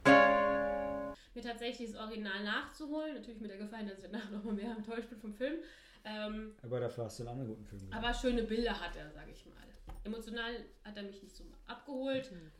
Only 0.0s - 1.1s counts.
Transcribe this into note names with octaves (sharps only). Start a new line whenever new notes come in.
G#3 C#4 C#5 D5 F5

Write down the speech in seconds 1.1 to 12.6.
mir tatsächlich das Original nachzuholen. Natürlich mit der Gefallen, dass ich danach noch mal mehr enttäuscht bin vom Film. Ähm, Aber dafür hast du einen anderen guten Film gesehen. aber schöne Bilder hat er, sage ich mal. Emotional hat er mich nicht so abgeholt,